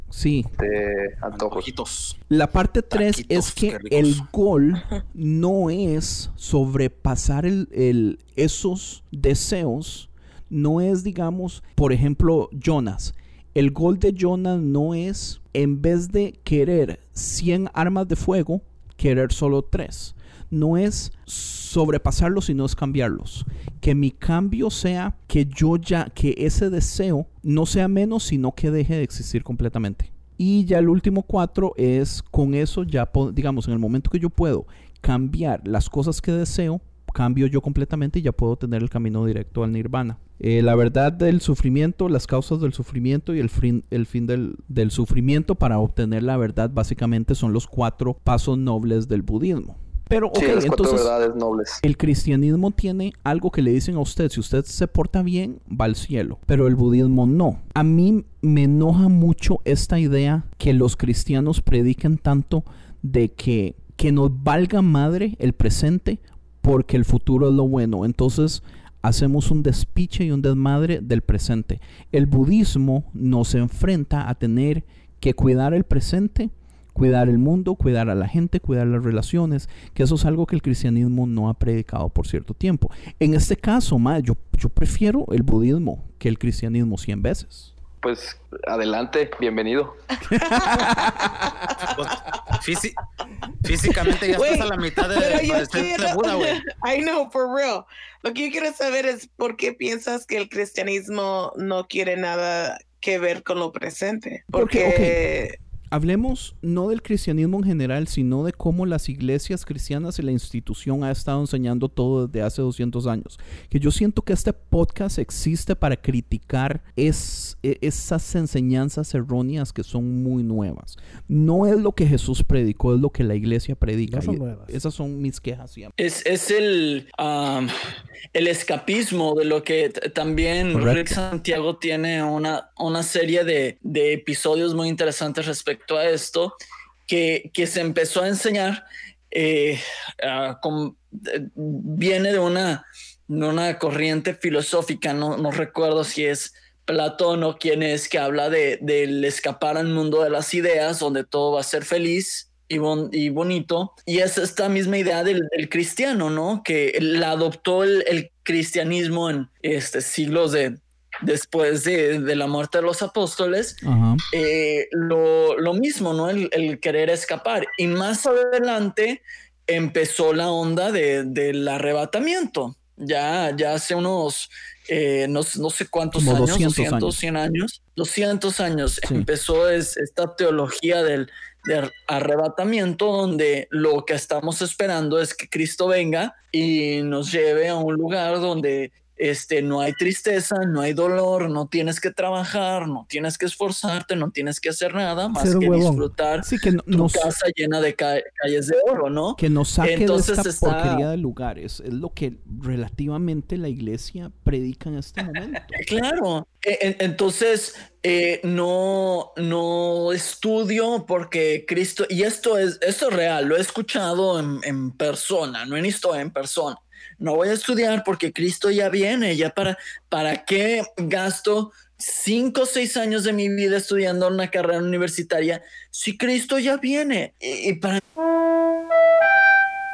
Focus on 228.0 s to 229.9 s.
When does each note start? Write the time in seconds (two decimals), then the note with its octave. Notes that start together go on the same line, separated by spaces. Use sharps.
228.18 E4
228.91 E5
229.21 G5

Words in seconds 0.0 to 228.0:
Sí. De antojos. Ojitos. La parte 3 Taquitos, es que el gol no es sobrepasar el, el- esos deseos, no es, digamos, por ejemplo, Jonas. El gol de Jonas no es, en vez de querer 100 armas de fuego, querer solo 3. No es sobrepasarlos, sino es cambiarlos. Que mi cambio sea que yo ya, que ese deseo no sea menos, sino que deje de existir completamente. Y ya el último cuatro es con eso ya, digamos, en el momento que yo puedo cambiar las cosas que deseo, cambio yo completamente y ya puedo tener el camino directo al nirvana. Eh, la verdad del sufrimiento, las causas del sufrimiento y el fin, el fin del, del sufrimiento para obtener la verdad básicamente son los cuatro pasos nobles del budismo. Pero, ok, sí, entonces... verdades nobles. El cristianismo tiene algo que le dicen a usted, si usted se porta bien, va al cielo, pero el budismo no. A mí me enoja mucho esta idea que los cristianos prediquen tanto de que, que nos valga madre el presente porque el futuro es lo bueno. Entonces hacemos un despiche y un desmadre del presente. El budismo nos enfrenta a tener que cuidar el presente cuidar el mundo, cuidar a la gente, cuidar las relaciones, que eso es algo que el cristianismo no ha predicado por cierto tiempo. En este caso, yo, yo prefiero el budismo que el cristianismo 100 veces. Pues adelante, bienvenido. Pues, físi- físicamente ya estás a la mitad de Pero yo Buda, güey. I know, for real. Lo que yo quiero saber es por qué piensas que el cristianismo no quiere nada que ver con lo presente. Porque, Porque, Hablemos no del cristianismo en general, sino de cómo las iglesias cristianas y la institución ha estado enseñando todo desde hace 200 años. Que yo siento que este podcast existe para criticar es, e- esas enseñanzas erróneas que son muy nuevas. No es lo que Jesús predicó, es lo que la iglesia predica. No son nuevas. Esas son mis quejas siempre. Es, es el, am, el escapismo de lo que también Correcto. Rick Santiago tiene una, una serie de, de episodios muy interesantes respecto a esto, que, que se empezó a enseñar, eh, con- eh, viene de una, de una corriente filosófica, no, no recuerdo si es Platón o quién es, que habla de, del escapar al mundo de las ideas, donde todo va a ser feliz y, bon- y bonito. Y es esta misma idea del, del cristiano, ¿no? Que la adoptó el, el cristianismo en este, siglos de, después de, de la muerte de los apóstoles. Eh, lo, lo mismo, ¿no? El, el querer escapar. Y más adelante empezó la onda de- del arrebatamiento. Ya, ya hace unos, eh, no, no sé cuántos Como años, 200 200, años. 100 años, 200 años, Sí. empezó es, esta teología del, del arrebatamiento donde lo que estamos esperando es que Cristo venga y nos lleve a un lugar donde este, no hay tristeza, no hay dolor, no tienes que trabajar, no tienes que esforzarte, no tienes que hacer nada más que huevón. disfrutar Sí, que no- tu nos, casa llena de ca- calles de oro, ¿no? que nos saque Entonces de esta está- porquería de lugares. Es lo que relativamente la iglesia predica en este momento. Claro. E- en- Entonces, eh, no, no estudio porque Cristo, y esto es, esto es real, lo he escuchado en, en persona, no en historia, en persona. No voy a estudiar porque Cristo ya viene, ya para, ¿para qué gasto cinco o seis años de mi vida estudiando una carrera universitaria si Cristo ya viene? Y, y para